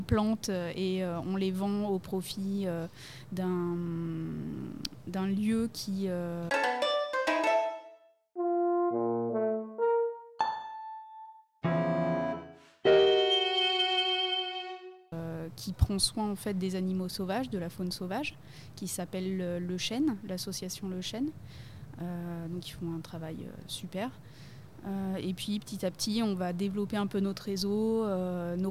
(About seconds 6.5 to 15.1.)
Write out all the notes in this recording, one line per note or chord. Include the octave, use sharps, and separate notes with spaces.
C#4 A4
B3
D5
C5
D#4 E4 G#4
A4 E5
F4
A#2
A3
A#4
A5
E2 C#3 E3 F3 E4
F#4 G4 A#4 D#5 G7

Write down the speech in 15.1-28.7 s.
qui prend soin en fait des animaux sauvages, de la faune sauvage, qui s'appelle Le Chêne, l'association Le Chêne. Donc ils font un travail super. Euh, et puis petit à petit, on va développer un peu notre réseau, euh, nos